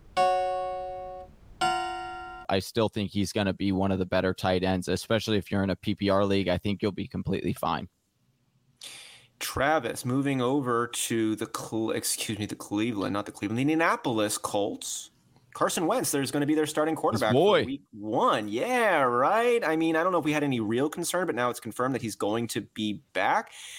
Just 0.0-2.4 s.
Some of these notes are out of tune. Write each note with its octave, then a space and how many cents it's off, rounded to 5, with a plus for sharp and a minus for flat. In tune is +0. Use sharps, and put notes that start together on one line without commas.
F#4 -10 C#5 -5
F4 -15 F#5 +0 A#5 +0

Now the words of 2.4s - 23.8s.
I still think he's going to be one of the better tight ends, especially if you're in a PPR league. I think you'll be completely fine. Travis moving over to the excuse me the Cleveland, not the Cleveland, the Indianapolis Colts. Carson Wentz, there's going to be their starting quarterback boy. week one. Yeah, right. I mean, I don't know if we had any real concern, but now it's confirmed that he's going to be back.